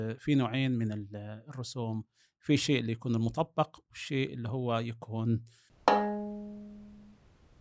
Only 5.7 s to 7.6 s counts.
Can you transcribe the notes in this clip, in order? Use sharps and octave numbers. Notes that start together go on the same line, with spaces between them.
G#3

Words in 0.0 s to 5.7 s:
في نوعين من ال- الرسوم في شيء اللي يكون المطبق والشيء اللي هو يكون